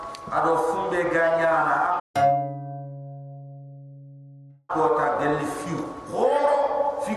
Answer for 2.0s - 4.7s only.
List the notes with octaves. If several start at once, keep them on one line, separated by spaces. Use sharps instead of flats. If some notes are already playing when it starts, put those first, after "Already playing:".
C#3 F5